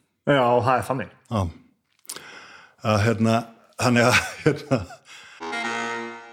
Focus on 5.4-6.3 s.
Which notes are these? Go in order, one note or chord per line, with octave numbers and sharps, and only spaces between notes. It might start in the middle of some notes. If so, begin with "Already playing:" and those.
E2
A#3
A#2